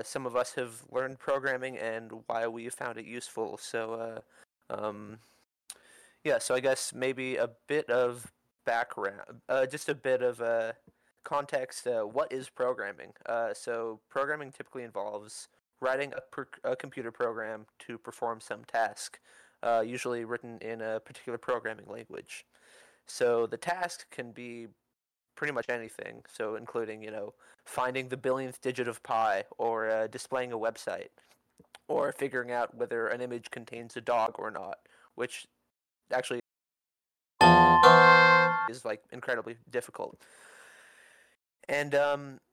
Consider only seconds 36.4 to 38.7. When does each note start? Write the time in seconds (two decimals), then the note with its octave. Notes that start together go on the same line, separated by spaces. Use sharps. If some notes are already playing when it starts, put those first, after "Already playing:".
37.41 E2 F3 A5 C6 A6 G7
37.83 E3 B3 C5 C#6 F6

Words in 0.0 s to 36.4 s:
some of us have learned programming and why we found it useful. So, uh, um, yeah, so I guess maybe a bit of background, uh, just a bit of uh, context. Uh, what is programming? Uh, so, programming typically involves writing a, per- a computer program to perform some task, usually written in a particular programming language. So, the task can be pretty much anything. So, including, you know, finding the billionth digit of pi, or uh, displaying a website, or figuring out whether an image contains a dog or not, which actually